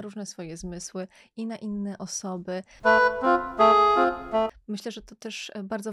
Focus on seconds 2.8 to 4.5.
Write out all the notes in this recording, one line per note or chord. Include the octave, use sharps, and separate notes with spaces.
A3 B4
C4 F4
A3 G#4
C4 F4
A3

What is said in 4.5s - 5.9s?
Myślę, że to też bardzo